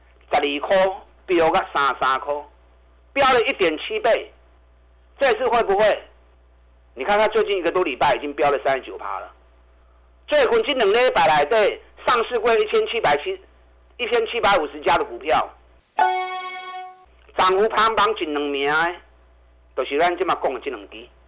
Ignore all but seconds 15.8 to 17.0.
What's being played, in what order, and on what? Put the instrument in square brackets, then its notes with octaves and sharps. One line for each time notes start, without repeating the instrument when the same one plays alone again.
[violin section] F#4 C#6 [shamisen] F#5 A5